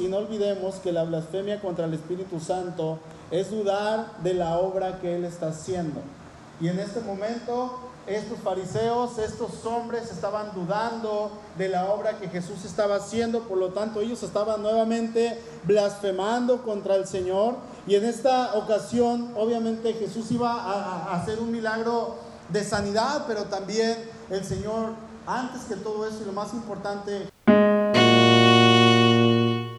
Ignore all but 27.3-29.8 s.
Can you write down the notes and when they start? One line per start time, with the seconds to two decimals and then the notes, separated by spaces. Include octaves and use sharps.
27.47 G#3
27.94 A#2 F#4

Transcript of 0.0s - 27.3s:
y no olvidemos que la blasfemia contra el Espíritu Santo es dudar de la obra que Él está haciendo. Y en este momento estos fariseos, estos hombres estaban dudando de la obra que Jesús estaba haciendo, por lo tanto ellos estaban nuevamente blasfemando contra el Señor y en esta ocasión obviamente Jesús iba a, hacer un milagro de sanidad, pero también el Señor, antes que todo eso y lo más importante,